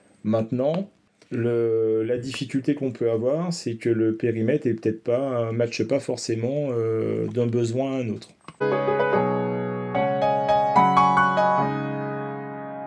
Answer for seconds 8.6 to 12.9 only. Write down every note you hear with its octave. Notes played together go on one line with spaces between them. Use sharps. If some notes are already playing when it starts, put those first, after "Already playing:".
Already playing: C#3 G#3 D#4 G#4 B4
G#4 C#5
G#4
B4
B2 F#3 B3 D#4 G#4 C#5
C#3 G#3 C#4 C#5 F#5
D#5 G#5
D#5 G#5
C#3 F#3 C#4 F#5 B5
G#5 C#6
C#6 F#6
D#5 G#5
C#3 G#3 D#4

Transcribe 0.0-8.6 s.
Maintenant, le, la difficulté qu'on peut avoir, c'est que le périmètre est peut-être pas matche pas forcément euh, d'un besoin à un autre.